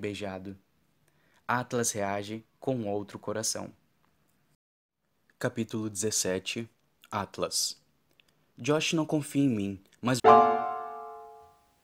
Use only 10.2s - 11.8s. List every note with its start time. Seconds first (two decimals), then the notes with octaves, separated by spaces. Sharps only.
10.24 A4 F5 F#5 G#5 C6 D6